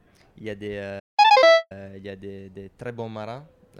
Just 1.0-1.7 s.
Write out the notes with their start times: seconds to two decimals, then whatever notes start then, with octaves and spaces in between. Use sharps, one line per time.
1.18 G#5
1.24 A5
1.30 G#5
1.36 C5
1.42 E5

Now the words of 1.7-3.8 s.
il y a des, très bons marins.